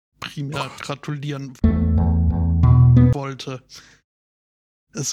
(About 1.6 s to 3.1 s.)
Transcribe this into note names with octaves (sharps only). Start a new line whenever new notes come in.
E2 A3
E2
E2
B2
B3